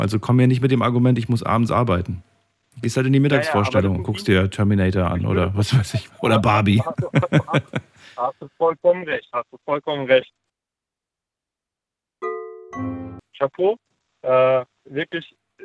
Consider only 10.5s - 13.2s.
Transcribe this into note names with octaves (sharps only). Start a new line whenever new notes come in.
F#4 A4 F5
F2 G#2 C4 F5 C#6